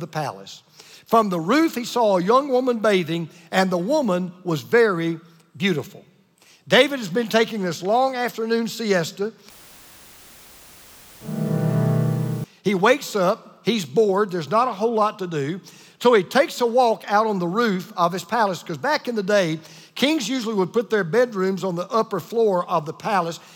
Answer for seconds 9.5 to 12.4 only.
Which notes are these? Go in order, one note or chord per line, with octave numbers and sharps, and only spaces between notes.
B2 D#3 E3 G3 A3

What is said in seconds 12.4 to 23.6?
He wakes up, he's bored, there's not a whole lot to do. So he takes a walk out on the roof of his palace because back in the day, Kings usually would put their bedrooms on the upper floor of the palace,